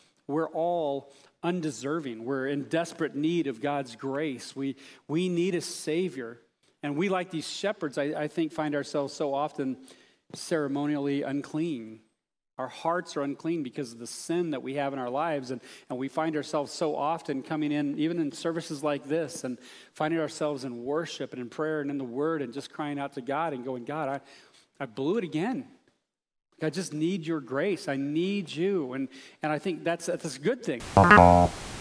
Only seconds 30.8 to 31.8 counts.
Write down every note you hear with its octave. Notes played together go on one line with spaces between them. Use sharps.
G2
F3
G#3
F2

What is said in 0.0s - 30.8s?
We're all undeserving. We're in desperate need of God's grace. We, we need a Savior. And we, like these shepherds, I, I think, find ourselves so often ceremonially unclean. Our hearts are unclean because of the sin that we have in our lives. And, and we find ourselves so often coming in, even in services like this, and finding ourselves in worship and in prayer and in the Word and just crying out to God and going, God, I, I blew it again. I just need your grace. I need you. And, and I think that's, that's a good thing.